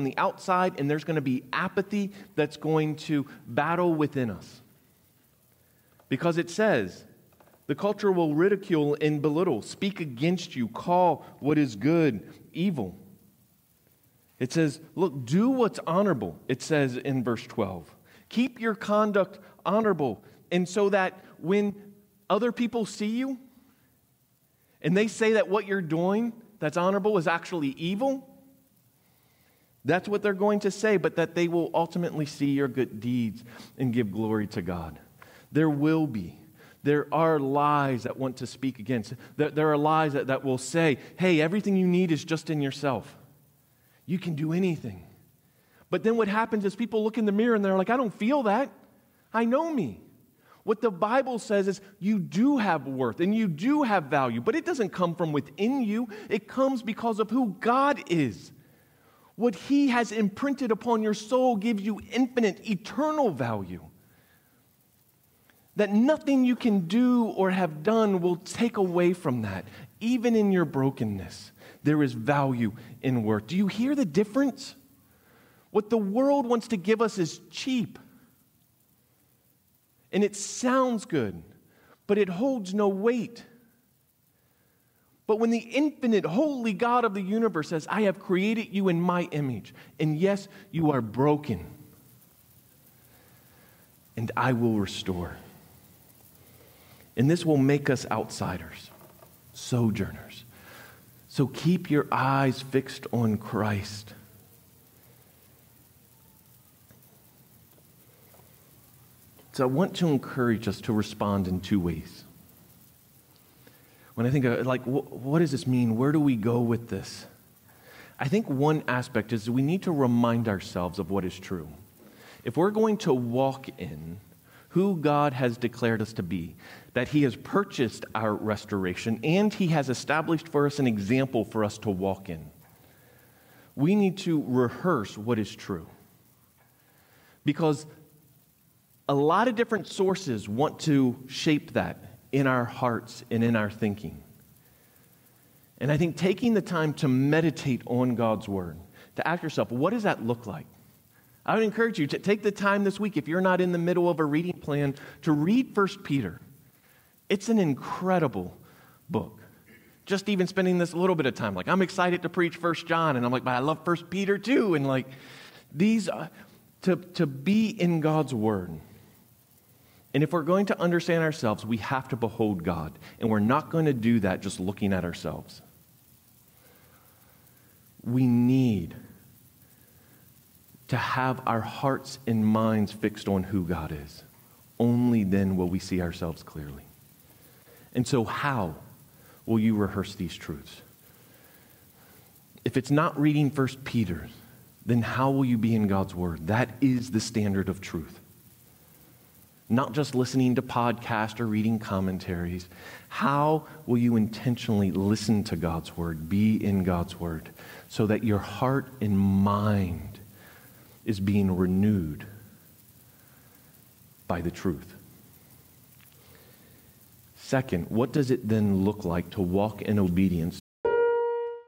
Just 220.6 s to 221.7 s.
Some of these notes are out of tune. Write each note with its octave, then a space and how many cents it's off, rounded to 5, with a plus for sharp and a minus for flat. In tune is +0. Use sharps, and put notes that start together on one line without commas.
A#4 +20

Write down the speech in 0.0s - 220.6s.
the outside, and there's going to be apathy that's going to battle within us. Because it says, the culture will ridicule and belittle, speak against you, call what is good evil. It says, look, do what's honorable, it says in verse 12. Keep your conduct honorable. And so that when other people see you and they say that what you're doing that's honorable is actually evil, that's what they're going to say, but that they will ultimately see your good deeds and give glory to God. There will be there are lies that want to speak against. There are lies that, that will say, hey, everything you need is just in yourself. You can do anything. But then what happens is people look in the mirror and they're like, I don't feel that. I know me. What the Bible says is you do have worth and you do have value, but it doesn't come from within you. It comes because of who God is. What He has imprinted upon your soul gives you infinite, eternal value that nothing you can do or have done will take away from that. Even in your brokenness, there is value in worth. Do you hear the difference? What the world wants to give us is cheap. And it sounds good, but it holds no weight. But when the infinite, holy God of the universe says, I have created you in my image, and yes, you are broken, and I will restore. And this will make us outsiders, sojourners. So keep your eyes fixed on Christ. So I want to encourage us to respond in two ways. When I think of, like, what does this mean? Where do we go with this? I think one aspect is we need to remind ourselves of what is true. If we're going to walk in who God has declared us to be, that He has purchased our restoration, and He has established for us an example for us to walk in. We need to rehearse what is true. Because a lot of different sources want to shape that in our hearts and in our thinking. And I think taking the time to meditate on God's Word, to ask yourself, what does that look like? I would encourage you to take the time this week, if you're not in the middle of a reading plan, to read 1 Peter. It's an incredible book. Just even spending this little bit of time, like I'm excited to preach 1 John, and I'm like, but I love 1 Peter too. And like these, uh, to, to be in God's Word. And if we're going to understand ourselves, we have to behold God. And we're not going to do that just looking at ourselves. We need to have our hearts and minds fixed on who God is. Only then will we see ourselves clearly. And so, how will you rehearse these truths? If it's not reading First Peter, then how will you be in God's Word? That is the standard of truth. Not just listening to podcasts or reading commentaries. How will you intentionally listen to God's Word, be in God's Word, so that your heart and mind is being renewed by the truth. Second, what does it then look like to walk in obedience